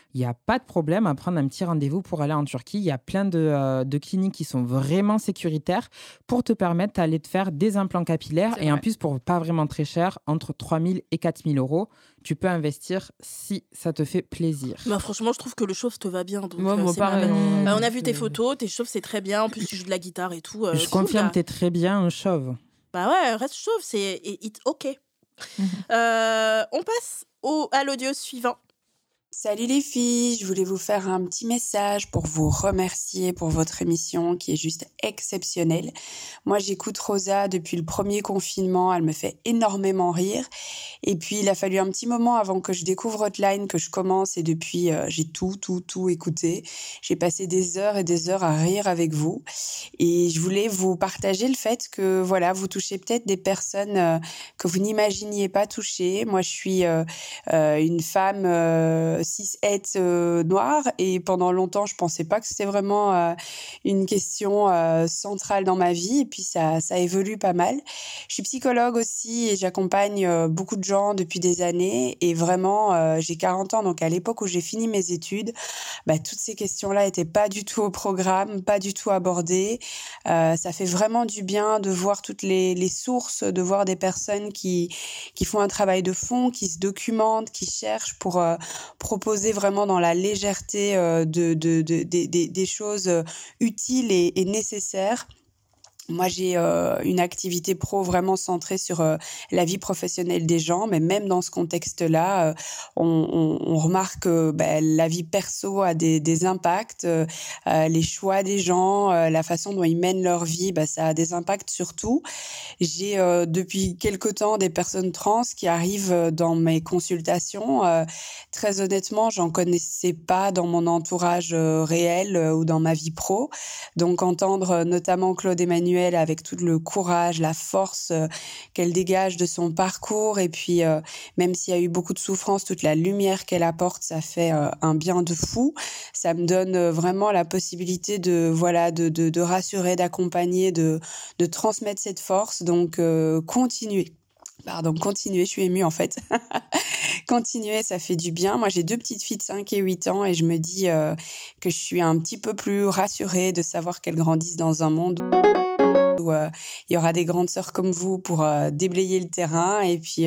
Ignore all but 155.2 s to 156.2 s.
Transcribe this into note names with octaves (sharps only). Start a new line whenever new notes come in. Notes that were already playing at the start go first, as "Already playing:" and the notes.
Already playing: F#3 B3
F#4
G#4
F#4
F#3 C#4 G#4
C#5